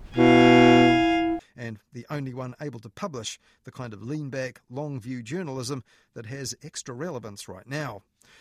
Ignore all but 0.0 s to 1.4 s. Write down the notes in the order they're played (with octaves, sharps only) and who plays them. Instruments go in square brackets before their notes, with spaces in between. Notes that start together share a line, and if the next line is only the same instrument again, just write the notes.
[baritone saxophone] B2 [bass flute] E4 [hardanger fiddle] F5 G#5